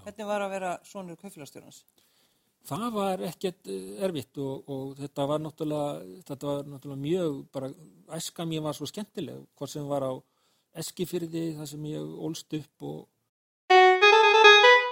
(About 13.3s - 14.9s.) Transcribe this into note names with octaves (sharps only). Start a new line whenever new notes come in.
F#4
G#4
A4
G#4
A4
G#4
B4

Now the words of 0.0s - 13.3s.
Hvernig var að vera sonur kaupfélagstjórans? Það var ekkert eh, erfitt og, og þetta var náttúrulega, þetta var náttúrulega mjög, bara æska mér var svo skemmtileg, hvort sem var á Eskifyrði, það sem ég ólst upp og